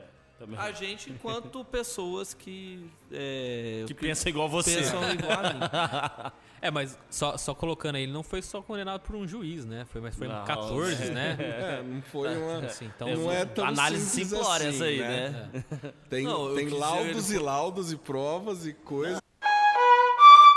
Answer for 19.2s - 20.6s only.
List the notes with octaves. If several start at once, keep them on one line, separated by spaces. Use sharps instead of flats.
G#5
B4
D6